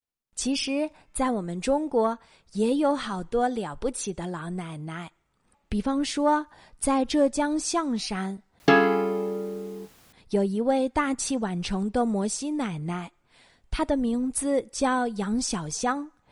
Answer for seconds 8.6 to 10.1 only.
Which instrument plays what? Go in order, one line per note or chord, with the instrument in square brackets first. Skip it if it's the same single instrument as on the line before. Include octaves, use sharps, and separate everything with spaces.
[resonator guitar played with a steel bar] G3 C#4 F4 G#4 A4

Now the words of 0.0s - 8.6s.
其实，在我们中国也有好多了不起的老奶奶，比方说，在浙江象山